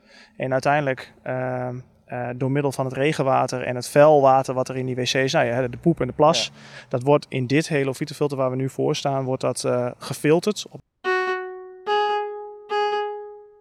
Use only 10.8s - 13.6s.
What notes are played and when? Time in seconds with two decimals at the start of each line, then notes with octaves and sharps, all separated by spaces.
11.05 F#4
11.87 G#4
12.70 G#4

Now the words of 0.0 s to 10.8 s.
En uiteindelijk, ehm, eh, door middel van het regenwater en het vuilwater wat er in die wc's zijn, hè, de poep en de plas, dat wordt in dit helofietenfilter waar we nu voor staan, wordt dat eh, gefilterd op